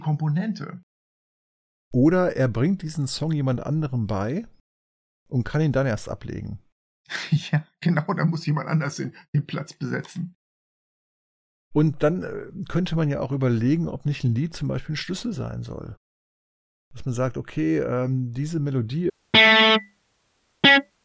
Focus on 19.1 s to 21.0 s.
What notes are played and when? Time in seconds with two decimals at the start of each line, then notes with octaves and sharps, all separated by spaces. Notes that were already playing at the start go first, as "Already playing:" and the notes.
19.35 A3
20.65 C#4